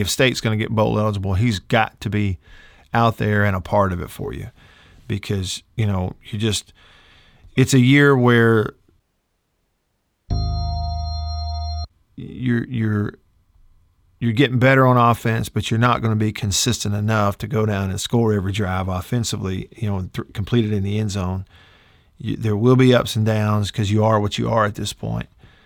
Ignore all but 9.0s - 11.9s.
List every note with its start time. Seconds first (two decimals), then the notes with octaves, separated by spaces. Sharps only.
10.30 G#1 D#2 F5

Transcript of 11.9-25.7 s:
you're you're you're getting better on offense, but you're not going to be consistent enough to go down and score every drive offensively. You know, th- complete it in the end zone. You, there will be ups and downs because you are what you are at this point,